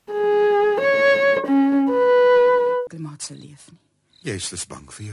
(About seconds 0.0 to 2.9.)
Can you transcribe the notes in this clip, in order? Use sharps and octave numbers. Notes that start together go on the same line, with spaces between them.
G#4
C#5
C#4
B4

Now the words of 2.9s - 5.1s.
klimaat sou leef nie. Jy is dus bang vir